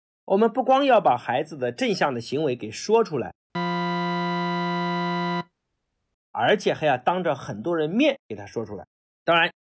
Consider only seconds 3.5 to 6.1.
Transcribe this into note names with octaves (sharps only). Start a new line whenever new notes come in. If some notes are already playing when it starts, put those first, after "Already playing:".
F3 B5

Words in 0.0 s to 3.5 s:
我们不光要把孩子的正向的行为给说出来。